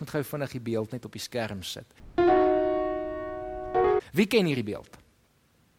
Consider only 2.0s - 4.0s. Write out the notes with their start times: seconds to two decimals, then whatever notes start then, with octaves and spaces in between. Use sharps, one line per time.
2.18 F4
2.27 D#4 F#4
3.74 F#4 A#4
3.84 G#4